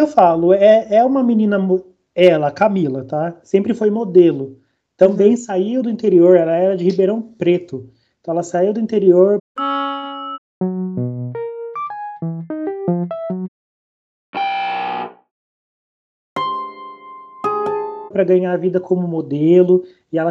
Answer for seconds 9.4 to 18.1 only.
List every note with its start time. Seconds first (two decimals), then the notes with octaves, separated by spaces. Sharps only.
9.58 C#4 E6
10.61 F#3
10.97 B2
11.35 A#4
11.76 D6
11.90 G#5
12.22 E3
12.50 D#4
12.67 G4
12.88 F3
13.11 E5
13.30 F#3
14.35 B1 G5
16.36 C6
17.44 G#4
17.66 A5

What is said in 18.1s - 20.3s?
para ganhar a vida como modelo e ela